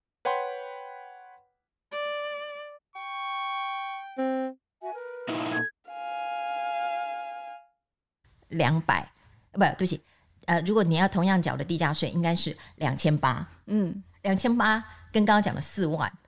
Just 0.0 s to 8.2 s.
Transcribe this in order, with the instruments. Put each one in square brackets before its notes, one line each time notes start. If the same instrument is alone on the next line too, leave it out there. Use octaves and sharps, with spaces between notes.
[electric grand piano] B4 C#5 F#5 G5 B5 C6
[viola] D5
[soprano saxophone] G5 [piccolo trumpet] C#6
[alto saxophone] C4
[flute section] F#4 E5 G#5
A#4 B4
[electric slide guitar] A#2 D#4 E4
[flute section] A4 G#6
[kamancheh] F5 G#5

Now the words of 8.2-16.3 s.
两百，不，对不起，呃，如果你要同样缴的地价税，应该是两千八，嗯，两千八跟刚刚讲的四万